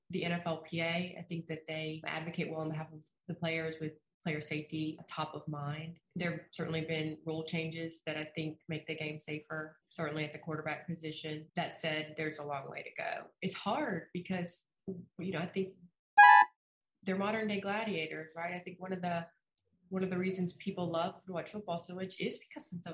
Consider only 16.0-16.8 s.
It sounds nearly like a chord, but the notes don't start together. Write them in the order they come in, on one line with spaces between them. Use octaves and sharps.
G#5 B5 A5